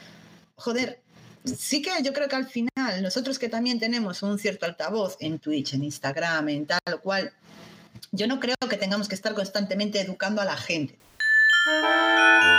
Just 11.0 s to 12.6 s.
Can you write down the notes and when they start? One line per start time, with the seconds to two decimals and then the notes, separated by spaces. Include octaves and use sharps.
11.20 A6
11.50 F6 G7
11.66 D#4 G7
11.83 E4 A4 G5
12.17 F#6 D#7
12.41 F2 F#6 F7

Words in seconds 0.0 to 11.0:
joder, sí que yo creo que al final, nosotros que también tenemos un cierto altavoz en Twitch, en Instagram, en tal cual, yo no creo que tengamos que estar constantemente educando a la gente.